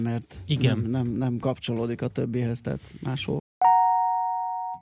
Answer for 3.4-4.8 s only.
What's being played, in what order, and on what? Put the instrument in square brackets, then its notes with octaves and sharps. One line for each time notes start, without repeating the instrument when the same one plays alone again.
[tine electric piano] F#5 A#5